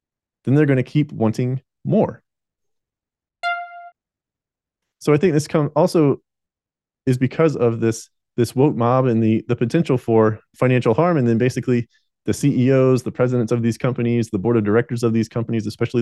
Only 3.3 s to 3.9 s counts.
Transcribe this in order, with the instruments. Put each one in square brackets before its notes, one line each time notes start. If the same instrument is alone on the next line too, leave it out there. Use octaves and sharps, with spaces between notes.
[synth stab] F5